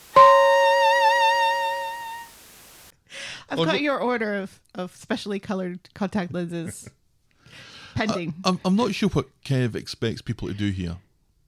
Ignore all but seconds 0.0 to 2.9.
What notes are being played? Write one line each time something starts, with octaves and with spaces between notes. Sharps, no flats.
C#5 A#5 C6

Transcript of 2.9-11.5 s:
I've got your order of, of specially colored contact lenses pending. I'm, I'm not sure what Kev expects people to do here.